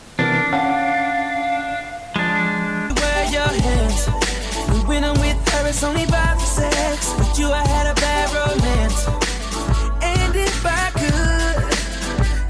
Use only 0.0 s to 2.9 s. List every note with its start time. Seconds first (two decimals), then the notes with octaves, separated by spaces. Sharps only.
0.19 C3 E3 B3 D4 A#4
0.53 C#4 F5 F#5 A5
2.16 F3 G#3 D4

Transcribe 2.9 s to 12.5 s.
were your hands. And when I'm with her, it's only about the sex. With you, I had a bad romance. And if I could,